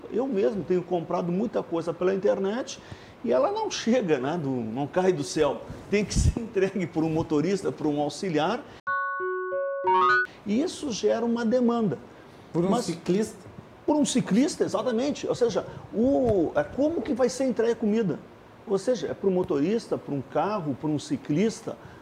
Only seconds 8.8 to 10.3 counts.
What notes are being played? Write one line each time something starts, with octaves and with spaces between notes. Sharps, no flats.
C#5 C#6 F#6
F#4
C#5
F#4 A#5
C#6
D#6
F#6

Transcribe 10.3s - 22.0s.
e isso gera uma demanda. Por um Mas, ciclista? Por um ciclista, exatamente. Ou seja, o, é como que vai ser entregue a comida? Ou seja, é para um motorista, para um carro, para um ciclista,